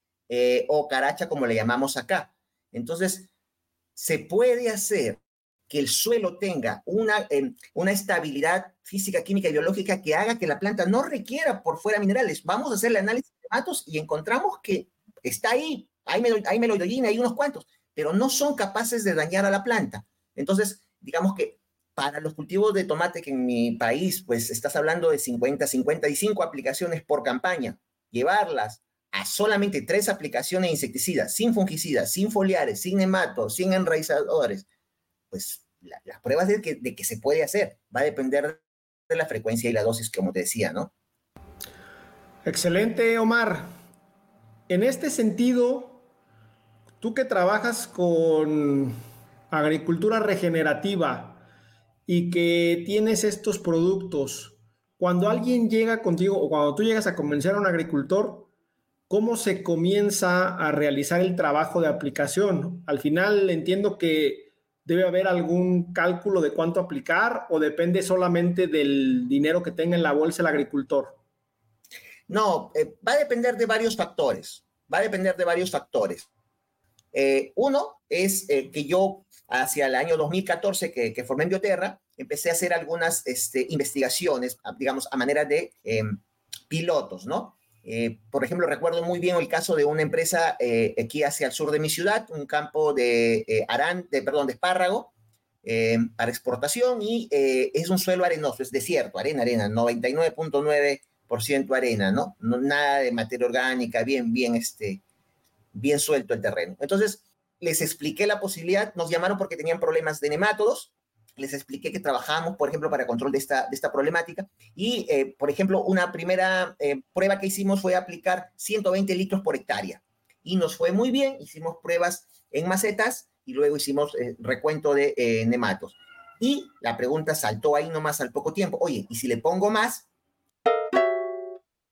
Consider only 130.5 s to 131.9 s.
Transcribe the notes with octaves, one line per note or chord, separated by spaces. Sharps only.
A4 A#4 D#5 F5
F#4 G4 C#5 E5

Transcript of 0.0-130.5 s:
eh, o caracha, como le llamamos acá. Entonces, se puede hacer que el suelo tenga una, em, una estabilidad física, química y biológica que haga que la planta no requiera por fuera minerales. Vamos a hacer el análisis de datos y encontramos que está ahí, hay, hay meloidogina, hay unos cuantos, pero no son capaces de dañar a la planta. Entonces, digamos que para los cultivos de tomate que en mi país, pues estás hablando de 50, 55 aplicaciones por campaña, llevarlas a solamente tres aplicaciones de insecticidas, sin fungicidas, sin foliares, sin nematos, sin enraizadores, pues las pruebas de que, de que se puede hacer va a depender de la frecuencia y la dosis, como te decía, ¿no? Excelente, Omar. En este sentido, tú que trabajas con agricultura regenerativa y que tienes estos productos, cuando alguien llega contigo o cuando tú llegas a convencer a un agricultor, ¿cómo se comienza a realizar el trabajo de aplicación? Al final entiendo que debe haber algún cálculo de cuánto aplicar o depende solamente del dinero que tenga en la bolsa el agricultor. No, eh, va a depender de varios factores. Va a depender de varios factores. Eh, uno es eh, que yo hacia el año 2014 que, formé en Bioterra, empecé a hacer algunas este, investigaciones, digamos, a manera de em, pilotos, ¿no? Eh, por ejemplo, recuerdo muy bien el caso de una empresa eh, aquí hacia el sur de mi ciudad, un campo de, eh, arán, perdón, de espárrago para exportación y es un suelo arenoso, es desierto, arena, arena, 99.9% arena, ¿no? ¿no? Nada de materia orgánica, bien, bien, este, bien suelto el terreno. Entonces, les expliqué la posibilidad, nos llamaron porque tenían problemas de nemátodos, les expliqué que trabajamos, por ejemplo, para control de esta, de esta problemática. Y, eh, por ejemplo, una primera eh, prueba que hicimos fue aplicar 120 litros por hectárea. Y nos fue muy bien, hicimos pruebas en macetas y luego hicimos eh, recuento de nematos. Y la pregunta saltó ahí nomás al poco tiempo, oye, ¿y si le pongo más?